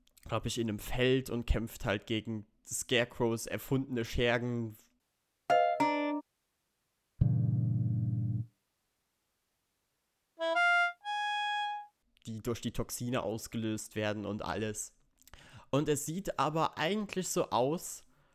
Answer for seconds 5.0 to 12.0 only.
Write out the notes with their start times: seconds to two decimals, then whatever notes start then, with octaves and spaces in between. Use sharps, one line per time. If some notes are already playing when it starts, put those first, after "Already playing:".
5.50 B4 D#5 F5 E6
5.80 D4 A#5
7.21 G2 A#2 C#3 E3
10.40 E4
10.55 F5
11.04 G#5